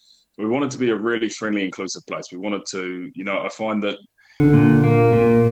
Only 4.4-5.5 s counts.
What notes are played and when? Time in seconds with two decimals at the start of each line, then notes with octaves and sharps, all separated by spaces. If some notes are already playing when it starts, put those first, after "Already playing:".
Already playing: D3
4.53 A#2
4.84 A#3
5.13 A#2